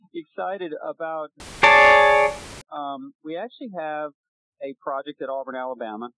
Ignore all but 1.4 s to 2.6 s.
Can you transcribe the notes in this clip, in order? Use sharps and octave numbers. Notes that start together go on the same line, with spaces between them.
G#4 C#5 D5 A5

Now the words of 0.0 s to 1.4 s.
excited about.